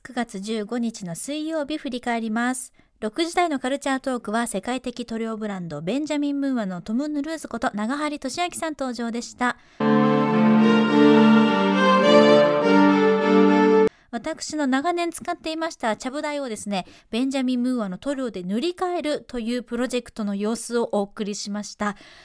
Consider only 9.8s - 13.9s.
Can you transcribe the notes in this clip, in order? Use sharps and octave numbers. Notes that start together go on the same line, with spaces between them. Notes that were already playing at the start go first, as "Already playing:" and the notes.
Already playing: D3 A3 C4
A4
D3 F3 A3
A#4
D3 A3 D4 A#4
G3 A#3 D4
C5
D3 F3 A3 D5
G3 D4 A#4
A4
G3 A#3 D4 A4
A4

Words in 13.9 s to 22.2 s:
私の長年使っていましたちゃぶ台をですね、ベンジャミン・ムーアの塗料で塗り替えるというプロジェクトの様子をお送りしました。